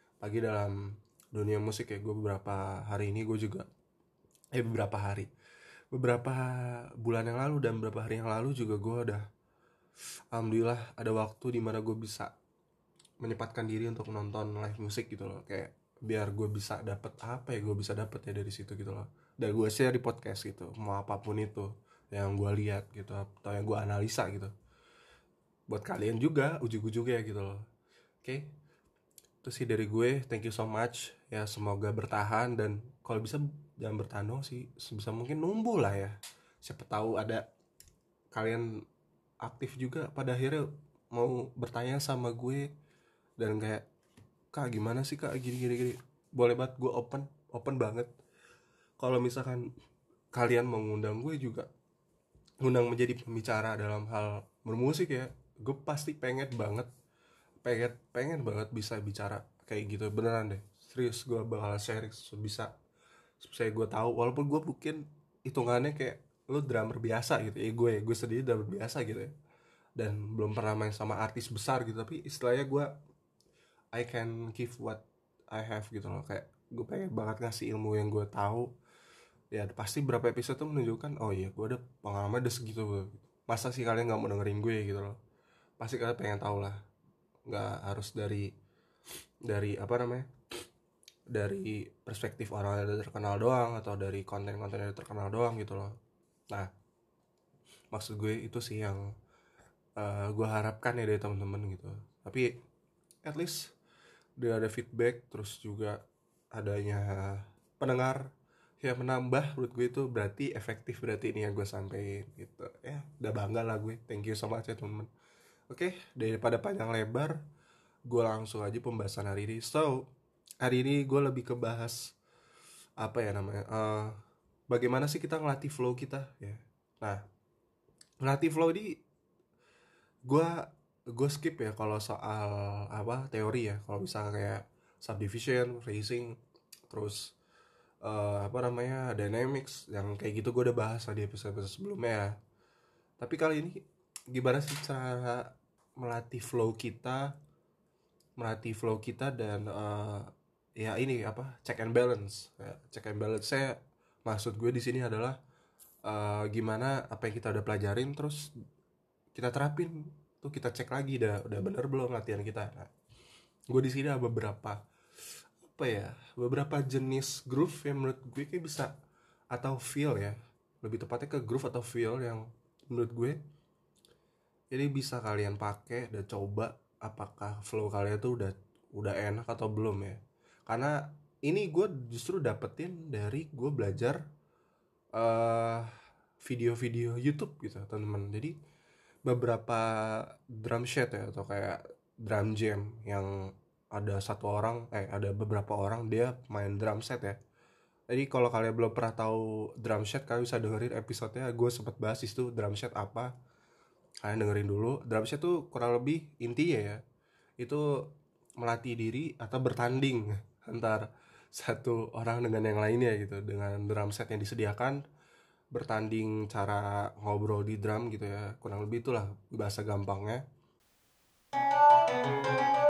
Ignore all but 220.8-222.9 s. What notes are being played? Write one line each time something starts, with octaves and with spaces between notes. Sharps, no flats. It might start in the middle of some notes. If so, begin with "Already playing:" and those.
C#4
D4
E4
B3
C#3
C4
C#4
D4